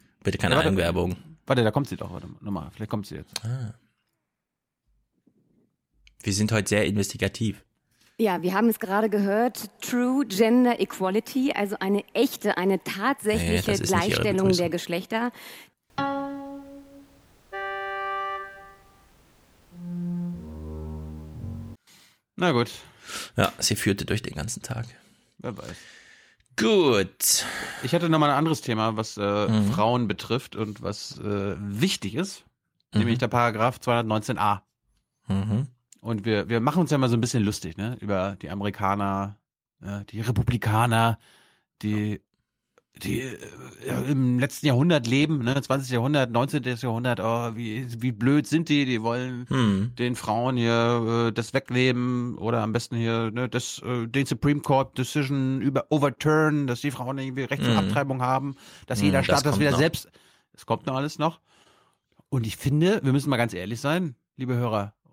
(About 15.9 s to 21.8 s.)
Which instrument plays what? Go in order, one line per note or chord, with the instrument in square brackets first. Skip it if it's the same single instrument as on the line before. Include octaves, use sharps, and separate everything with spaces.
[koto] C#4
[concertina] G4 D5
[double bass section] F3
D#2
F#1